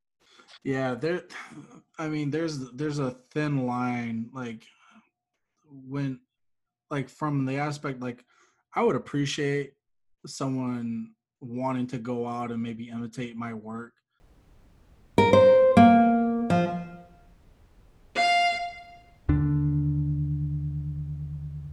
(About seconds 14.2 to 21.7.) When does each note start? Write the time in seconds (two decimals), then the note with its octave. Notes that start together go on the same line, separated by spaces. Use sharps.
15.18 A#4
15.33 C5
15.77 A#3
16.50 F3
18.15 F5
19.29 D#2 D3 D4